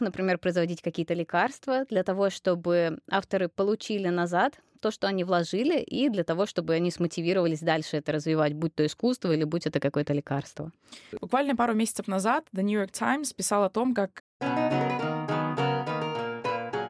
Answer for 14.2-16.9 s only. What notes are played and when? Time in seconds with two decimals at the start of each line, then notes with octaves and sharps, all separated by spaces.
14.41 B2 F#3 B3 C#4
14.56 D#4
14.70 C#3 F#3 B3 D#4
14.81 A#4
14.90 B4
14.99 D#3 A#3 A#4
15.28 D#3 F#3 B3 G#4
15.57 C#3 F#3 B3 A#4
15.86 D#3 A#3 B4
16.01 A#4
16.15 A#2 A#3
16.44 A#2 A#3 B4
16.73 A#2 F#3 G#4